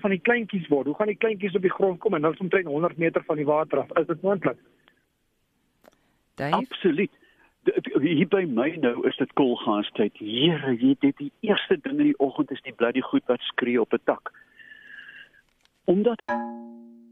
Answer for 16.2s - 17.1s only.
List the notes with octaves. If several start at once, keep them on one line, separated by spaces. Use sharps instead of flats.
A#3 F4 D5 G#5 B5 G#6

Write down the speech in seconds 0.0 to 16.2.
van die kleintjies word? Hoe gaan die kleintjies op die grond kom en dan is omtrent 100 meter van die water af? Is dit moontlik? Dave. Absoluut. Hier by my nou is dit kolgaanstyd. Here, jy dit die eerste ding in die oggend is die bloody goed wat skree op 'n tak. Omdat